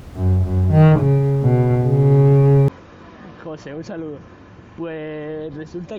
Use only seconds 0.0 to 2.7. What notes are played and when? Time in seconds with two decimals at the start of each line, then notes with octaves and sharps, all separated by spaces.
0.15 F#2
0.44 F#2
0.71 D#3
1.00 C#3
1.43 B2
1.85 C#3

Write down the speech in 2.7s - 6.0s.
José, un saludo. Pues resulta